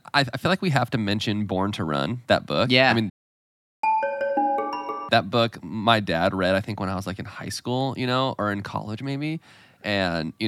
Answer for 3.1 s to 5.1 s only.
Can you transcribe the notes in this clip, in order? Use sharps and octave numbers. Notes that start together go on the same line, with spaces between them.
A5
C#5
C#5
D4
G#4
B5
G#4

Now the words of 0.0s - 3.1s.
I I feel like we have to mention Born to Run, that book. Yeah. I mean,